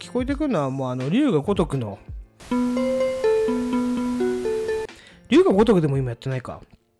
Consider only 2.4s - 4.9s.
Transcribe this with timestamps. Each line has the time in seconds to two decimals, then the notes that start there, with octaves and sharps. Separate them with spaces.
2.51 B3
2.77 C5
3.00 C5
3.24 A4
3.48 B3
3.73 B3
3.97 B3
4.20 F#4
4.45 A4
4.68 A4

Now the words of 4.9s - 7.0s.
龍が如くでも今やってないか。